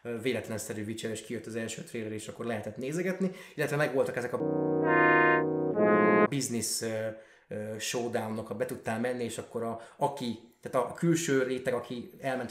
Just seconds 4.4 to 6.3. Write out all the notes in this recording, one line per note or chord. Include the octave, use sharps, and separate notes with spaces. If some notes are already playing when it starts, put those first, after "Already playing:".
Already playing: F#2 D#3 F#3 B3
D#4 F4
B1 A2 F3 G#3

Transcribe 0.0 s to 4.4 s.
véletlenszerű Witcher, és kijött az első trailer, és akkor lehetett nézegetni, illetve megvoltak ezek a